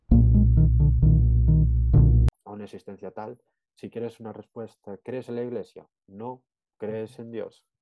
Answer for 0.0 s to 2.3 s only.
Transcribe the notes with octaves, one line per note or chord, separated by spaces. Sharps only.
B1 A#2 A#3
G#3
D#3
D3
B1 A#2 D#3
D#3
B1 A#2 D3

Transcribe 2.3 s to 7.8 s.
a una existencia tal. Si quieres una respuesta, ¿crees en la iglesia? No. ¿Crees en Dios?